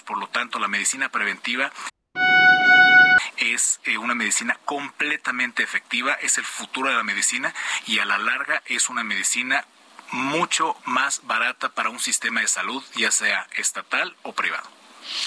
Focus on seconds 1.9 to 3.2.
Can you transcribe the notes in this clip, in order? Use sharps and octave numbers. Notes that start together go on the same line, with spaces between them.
F#5
F#5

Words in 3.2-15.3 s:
es eh, una medicina completamente efectiva, es el futuro de la medicina y a la larga es una medicina mucho más barata para un sistema de salud, ya sea estatal o privado.